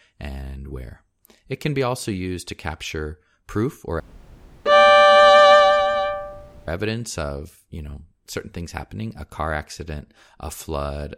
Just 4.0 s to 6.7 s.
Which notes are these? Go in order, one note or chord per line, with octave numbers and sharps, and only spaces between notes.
D5 G5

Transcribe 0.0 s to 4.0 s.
and where. It can be also used to capture proof or